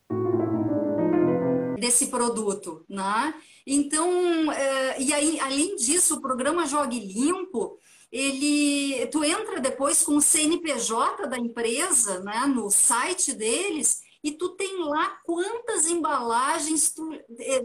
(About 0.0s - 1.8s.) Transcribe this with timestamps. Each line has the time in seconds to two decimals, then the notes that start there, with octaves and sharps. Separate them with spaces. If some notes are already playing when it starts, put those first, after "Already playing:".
0.10 A2 F#4
0.25 F4
0.32 A2
0.40 E4
0.54 A2 D#4
0.68 D4
0.76 G#3
0.84 D4
0.97 F3 D#4
1.13 F4
1.20 C3
1.27 B4
1.41 C3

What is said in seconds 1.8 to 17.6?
desse produto, né? Então, é, e aí, além disso, o programa Jogue Limpo, ele, tu entra depois com o CNPJ da empresa, né, no site deles, e tu tem lá quantas embalagens tu, é,